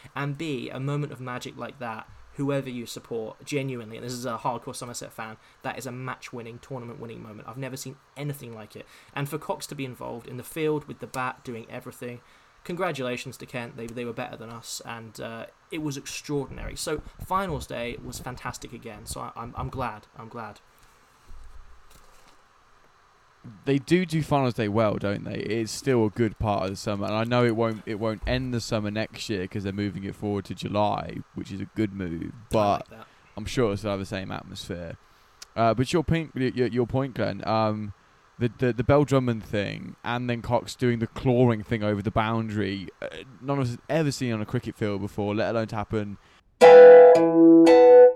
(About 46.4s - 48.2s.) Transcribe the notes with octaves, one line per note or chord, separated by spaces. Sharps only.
A#4 B4 E5 F5 G5 G#5
E3
B4 F#5 A5